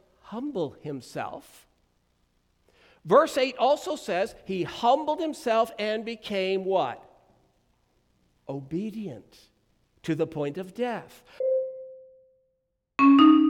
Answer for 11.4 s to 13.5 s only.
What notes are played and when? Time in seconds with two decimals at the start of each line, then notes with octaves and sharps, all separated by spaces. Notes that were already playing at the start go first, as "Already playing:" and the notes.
Already playing: C5
12.99 C#4
13.19 D#4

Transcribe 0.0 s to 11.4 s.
humble himself, verse 8 also says he humbled himself and became what? Obedient to the point of death.